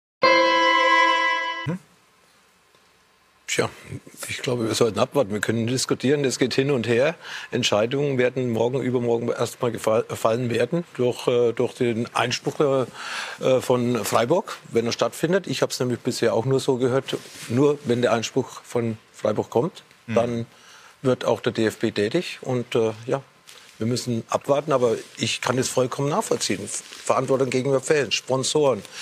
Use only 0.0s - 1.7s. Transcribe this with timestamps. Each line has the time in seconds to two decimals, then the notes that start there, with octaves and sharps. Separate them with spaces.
0.23 E4 C5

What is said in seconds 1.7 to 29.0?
Mhm. Tja, ich glaube, wir sollten abwarten. Wir können diskutieren, das geht hin und her. Entscheidungen werden morgen, übermorgen erstmal gefallen werden durch, äh, durch den Einspruch äh, von Freiburg, wenn er stattfindet. Ich habe es nämlich bisher auch nur so gehört, nur wenn der Einspruch von Freiburg kommt, mhm. dann wird auch der DFB tätig. Und äh, ja, wir müssen abwarten, aber ich kann es vollkommen nachvollziehen. Verantwortung gegenüber Fans, Sponsoren,